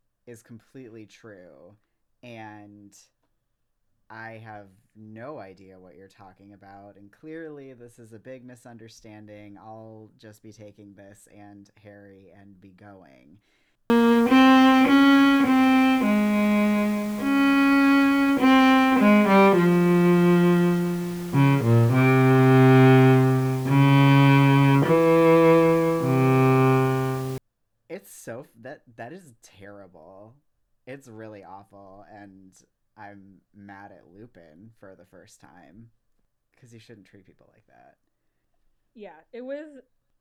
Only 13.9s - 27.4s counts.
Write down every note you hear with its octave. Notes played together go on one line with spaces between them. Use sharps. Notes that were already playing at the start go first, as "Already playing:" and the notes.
Already playing: A#3
C4
C#4
C4
G#3
C#4
C4
G#3
G3
F3
C#3
A#2
C3
C#3
E3
C3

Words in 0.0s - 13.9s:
is completely true and I have no idea what you're talking about, and clearly this is a big misunderstanding. I'll just be taking this and Harry and be going.